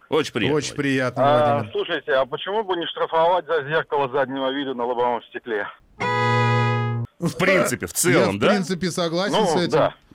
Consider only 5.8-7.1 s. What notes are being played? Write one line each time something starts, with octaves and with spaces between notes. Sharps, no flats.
A#2 G#4 B4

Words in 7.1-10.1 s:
В принципе, в Я, целом, в да? принципе, согласен Ну, с этим. да.